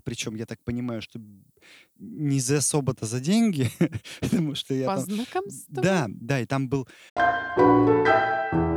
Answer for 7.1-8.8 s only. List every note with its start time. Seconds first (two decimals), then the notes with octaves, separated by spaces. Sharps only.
7.17 F5 C6 G6
7.56 A#1 F#4 B4 B5
7.87 A4
8.05 E5 G5 E6 G6 B6
8.52 E2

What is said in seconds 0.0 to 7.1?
Причем я так понимаю, что не за особо-то за деньги, потому что я По там... знакомству? Да, да, и там был